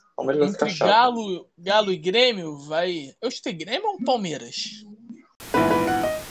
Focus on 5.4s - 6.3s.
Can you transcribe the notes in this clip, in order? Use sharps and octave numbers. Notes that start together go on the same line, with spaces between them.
A#1 G#2 E3 B3 B4
B4
F#5
D#5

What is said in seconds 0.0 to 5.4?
Palmeiras vai ficar Galo, Galo e Grêmio vai. Eu chutei Grêmio ou Palmeiras?